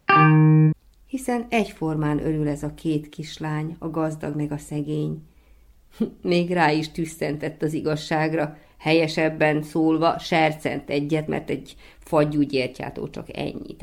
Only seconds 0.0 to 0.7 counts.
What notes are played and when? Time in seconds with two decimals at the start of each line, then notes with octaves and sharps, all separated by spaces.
0.09 G4
0.16 D#3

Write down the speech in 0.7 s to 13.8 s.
hiszen egyformán örül ez a két kislány, a gazdag meg a szegény. Még rá is tüsszentett az igazságra, helyesebben szólva sercent egyet, mert egy fagyú csak ennyit